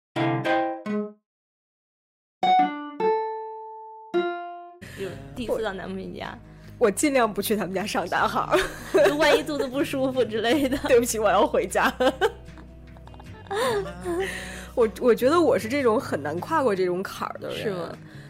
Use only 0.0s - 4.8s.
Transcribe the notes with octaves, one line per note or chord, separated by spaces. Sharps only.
C2 D3 E4 D#5 F5
E4 C5 D#5 G5
G#3
F#5
D4
A4
F4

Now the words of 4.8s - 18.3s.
你就第一次到男朋友家，我尽量不去他们家上大号。就万一肚子不舒服之类的。对不起，我要回家。我我觉得我是这种很难跨过这种坎儿的人，是吗？